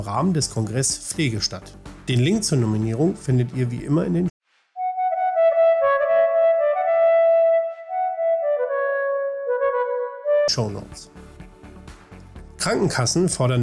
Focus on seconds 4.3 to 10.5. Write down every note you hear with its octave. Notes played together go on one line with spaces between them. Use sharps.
F#5
F#5
E5
F#5
E5
D5
E5
C#5
D5
E5
E5
D5
F#5
E5
F#5
E5
D5
B4
C#5
B4
C#5
B4
D5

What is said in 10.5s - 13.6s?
Show Notes. Krankenkassen fordern